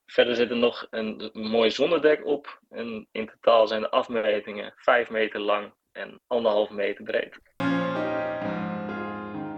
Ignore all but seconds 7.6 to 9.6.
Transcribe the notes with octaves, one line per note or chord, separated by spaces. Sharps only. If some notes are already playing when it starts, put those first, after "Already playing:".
Already playing: A#2 F3 C#4 F4
D#4 G4
G#2 F3
F4 G#4
D#3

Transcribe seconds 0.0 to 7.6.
Verder zit er nog een, mooi zonnedek op. En in totaal zijn de afmetingen 5 meter lang en anderhalf meter breed.